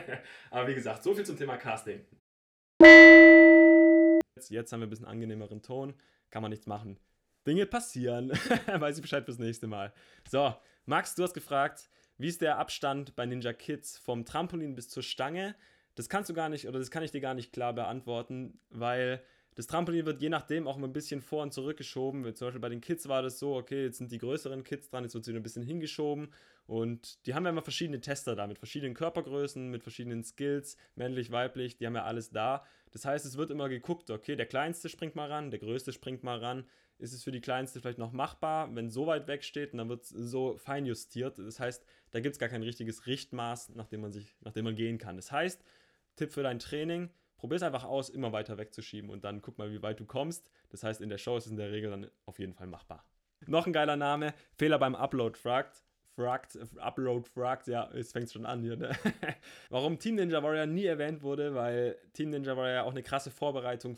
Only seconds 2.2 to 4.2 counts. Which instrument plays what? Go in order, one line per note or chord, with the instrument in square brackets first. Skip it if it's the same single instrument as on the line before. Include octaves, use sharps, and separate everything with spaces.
[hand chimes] E4 D#5 B6